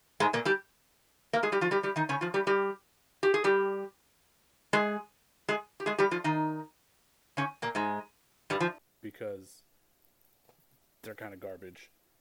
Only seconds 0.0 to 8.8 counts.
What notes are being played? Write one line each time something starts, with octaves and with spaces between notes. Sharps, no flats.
G#2 G#3
A#2 A#3
G3 G4
A#3 A#4
G#3 G#4
G3 G4
F3 F4
G3 G4
G3 G4
D#3 D#4
C#3 C#4
F3 F4
G3 G4
G3 G4
G4
G#4
G3 G4
G#3 G#4
G#3 G#4
G4
G#3 G#4
G3 G4
F3 F4
D#3 D#4
C#3 C#4
A#2 A#3
G#2 G#3
G2 G3
F3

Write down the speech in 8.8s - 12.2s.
because they're kind of garbage,